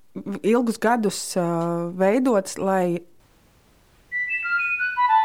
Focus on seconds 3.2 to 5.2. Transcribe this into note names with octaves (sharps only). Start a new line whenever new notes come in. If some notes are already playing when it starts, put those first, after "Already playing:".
B6
E7
F6
D#7
F#6
B5
A5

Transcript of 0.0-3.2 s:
ilgus gadus veidots, lai